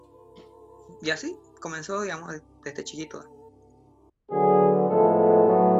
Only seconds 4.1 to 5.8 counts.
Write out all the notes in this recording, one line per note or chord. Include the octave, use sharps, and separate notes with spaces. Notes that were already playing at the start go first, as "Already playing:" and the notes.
D3 F#3 B3 G#4
A2 F3 G#3 B3 A4
A4
A2 F#3 B3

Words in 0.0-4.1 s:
Y así comenzó, digamos, desde chiquito.